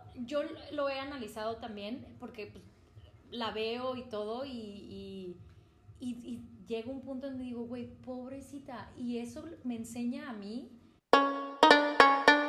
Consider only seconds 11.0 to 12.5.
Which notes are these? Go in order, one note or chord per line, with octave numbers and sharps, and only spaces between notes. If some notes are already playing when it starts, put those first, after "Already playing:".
C#4
D#4
D4
C#4
D4